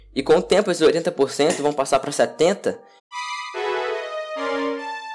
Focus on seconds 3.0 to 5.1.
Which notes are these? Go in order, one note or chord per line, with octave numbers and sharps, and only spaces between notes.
B5 D6 D#6 C7
F#4 G#4 A4 B4 E5
D#5
C#4 A#4 D5 C6
A5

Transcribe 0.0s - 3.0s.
E com o tempo, esses 80% vão passar para 70